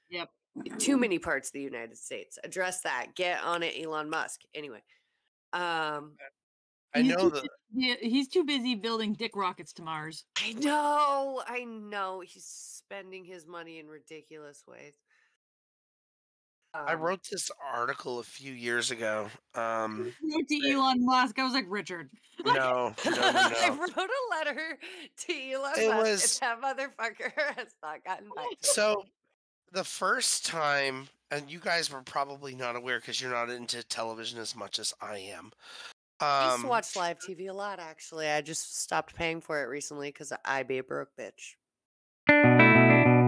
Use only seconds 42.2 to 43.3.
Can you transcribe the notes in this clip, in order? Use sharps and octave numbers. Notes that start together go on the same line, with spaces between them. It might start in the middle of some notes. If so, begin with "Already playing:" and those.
D4
B2
A3 E4
B2
D4
B2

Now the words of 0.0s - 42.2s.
yep. Too many parts of the United States. Address that. Get on it, Elon Musk. Anyway. Um I He's know that he's too busy building dick rockets to Mars. I know, I know. He's spending his money in ridiculous ways. I Um, wrote this article a few years ago. Um, Wrote to Elon Musk. I was like, Richard. no, no, no, I wrote a letter to Elon It Musk, was- that motherfucker has not gotten back. So the first time, and you guys were probably not aware because you're not into television as much as I am. Um, I used to Um, watch live TV a lot, actually. I just stopped paying for it recently because I be a broke bitch.